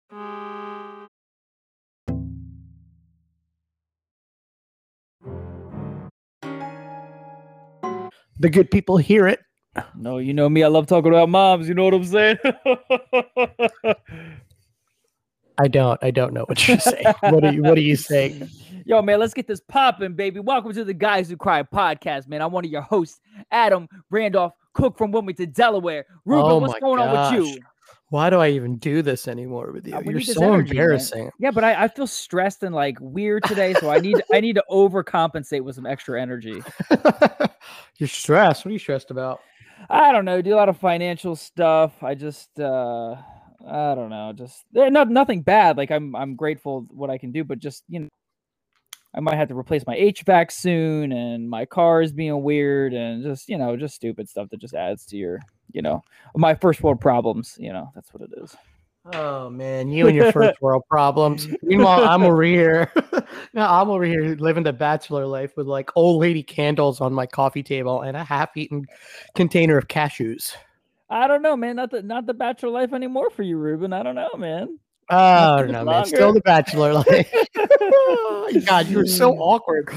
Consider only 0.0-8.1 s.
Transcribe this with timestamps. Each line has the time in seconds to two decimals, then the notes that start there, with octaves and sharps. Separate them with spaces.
0.13 G#3 G4
2.08 D#2 A2 D3 E3 C4
5.22 F2 C3 G3
5.68 G#1 C#2 G#2 D3 D#3 F#3
6.43 D#3 C#4 D4 G4
6.60 G#5
7.83 A2 F#3 G3 F#4 F#5 C6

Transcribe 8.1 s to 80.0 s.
the good people hear it. No, you know me. I love talking about moms. You know what I'm saying? I don't. I don't know what you're saying. what are you? What are you saying? Yo, man, let's get this popping, baby. Welcome to the Guys Who Cry podcast, man. I'm one of your hosts, Adam Randolph Cook from Wilmington, Delaware. Ruben, Oh what's going on with you? Why do I even do this anymore with you? Uh, You're so energy, man. embarrassing. Yeah, but I, I feel stressed and like weird today, so I need I need to overcompensate with some extra energy. You're stressed. What are you stressed about? I don't know, do a lot of financial stuff. I just uh I don't know, just eh, not nothing bad. Like I'm I'm grateful what I can do, but just you know I might have to replace my HVAC soon and my car is being weird and just you know, just stupid stuff that just adds to your, you know, my first world problems, you know, that's what it is. Oh man, you and your first world problems. Meanwhile, I'm over here. no, I'm over here living the bachelor life with like old lady candles on my coffee table and a half-eaten container of cashews. I don't know, man. Not the not the bachelor life anymore for you, Ruben. I don't know, man. Oh, I too don't know, man. Still the bachelor life. Oh God, you were so awkward.